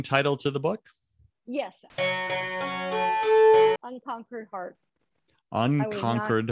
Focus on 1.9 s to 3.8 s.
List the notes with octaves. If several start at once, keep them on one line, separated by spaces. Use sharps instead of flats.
F#3
F#3
C#4
A3
A4
F#3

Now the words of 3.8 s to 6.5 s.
Unconquered Heart. Unconquered